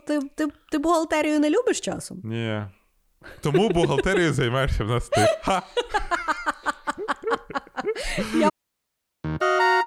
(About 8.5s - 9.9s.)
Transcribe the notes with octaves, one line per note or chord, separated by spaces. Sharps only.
D#2
F#4 D#5 F5
A#5